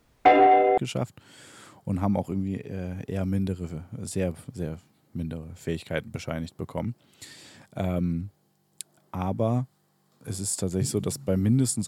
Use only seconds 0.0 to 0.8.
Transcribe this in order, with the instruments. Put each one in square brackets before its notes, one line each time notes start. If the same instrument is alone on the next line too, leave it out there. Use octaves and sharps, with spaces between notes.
[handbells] D4 G4 B4 D#5 [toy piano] F#5